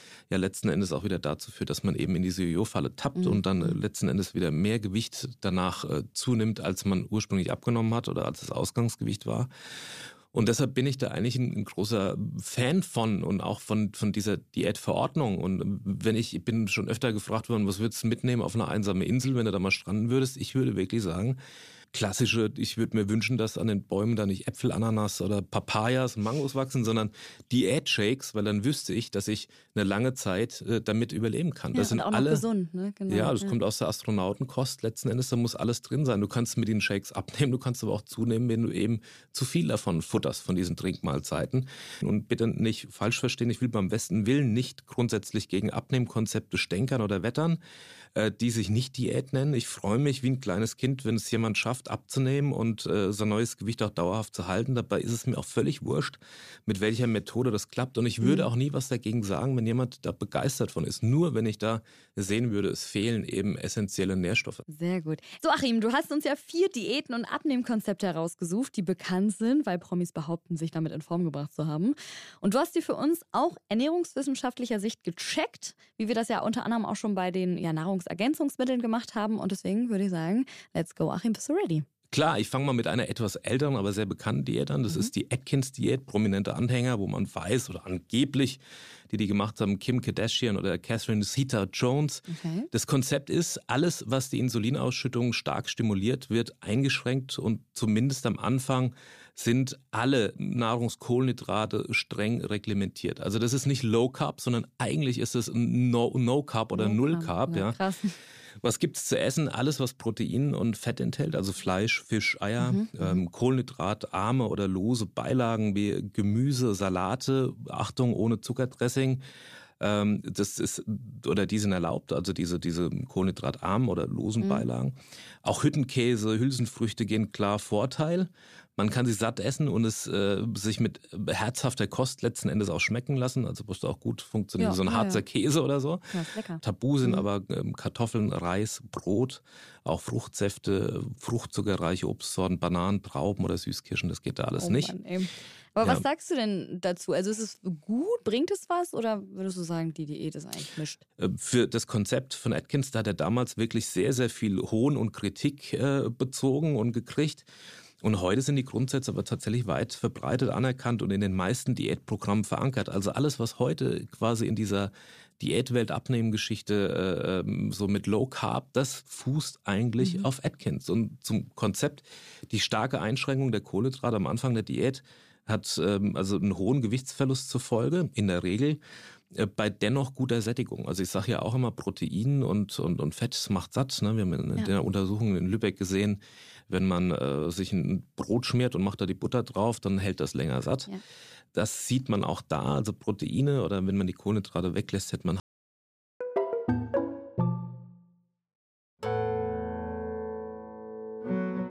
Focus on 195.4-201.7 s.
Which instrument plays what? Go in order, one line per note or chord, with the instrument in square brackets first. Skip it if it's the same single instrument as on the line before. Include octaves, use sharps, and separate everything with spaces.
[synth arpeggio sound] B4
G4 C5 E5 F5 A#5 B5
A#4
E2 A2 B3 A5 G6 C#7
C#4 E4 B4 C#5
B2 F3 A5 D6
[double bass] E2 [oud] A2 [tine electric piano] A4 B4 F#5
[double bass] F#3 B3